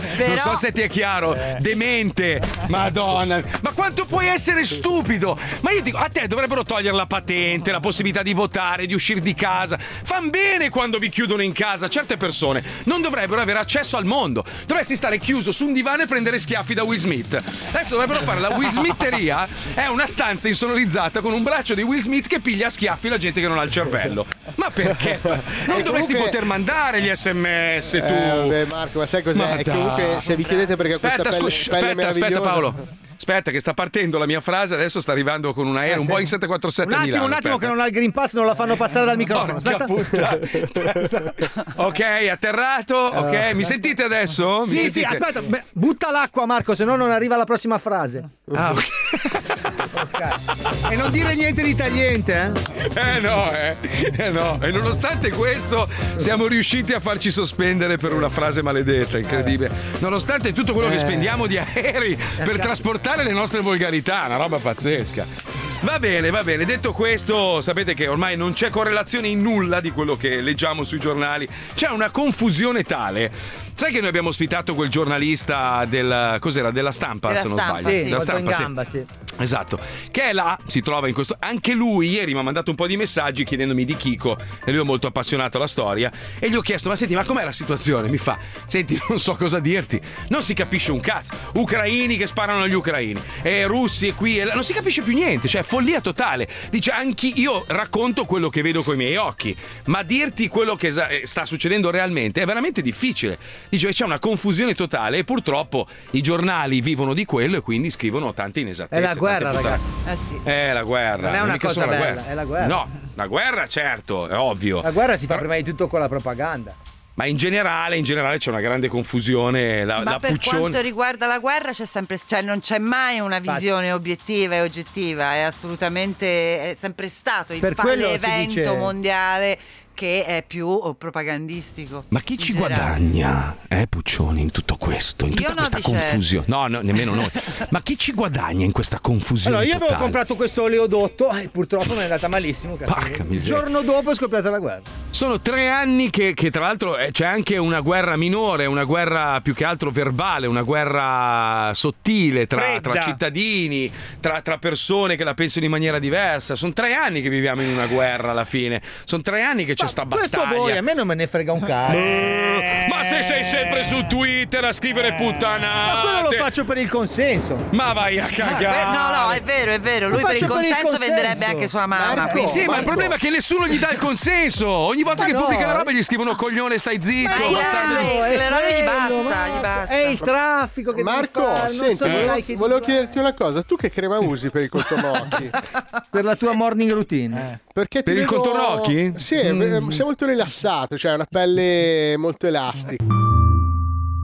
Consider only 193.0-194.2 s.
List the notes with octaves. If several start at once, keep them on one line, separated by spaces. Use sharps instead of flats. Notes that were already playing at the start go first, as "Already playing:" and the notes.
Already playing: A2
G3 D6
E2
C4